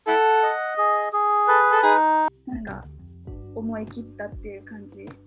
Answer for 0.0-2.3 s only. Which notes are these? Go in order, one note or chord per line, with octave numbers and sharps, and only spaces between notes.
E4 A4 F#5
D#5
G#4
G#4
A4 B4
A4
D#4 G#4